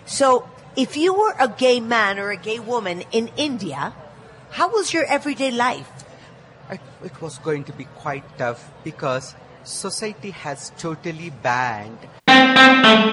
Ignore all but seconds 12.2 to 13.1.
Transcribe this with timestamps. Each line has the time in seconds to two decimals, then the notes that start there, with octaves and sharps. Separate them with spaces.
12.28 C4
12.56 C4
12.84 A3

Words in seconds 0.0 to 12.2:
So, if you were a gay man or a gay woman in India, how was your everyday life? it, was going to be quite tough because society has totally banned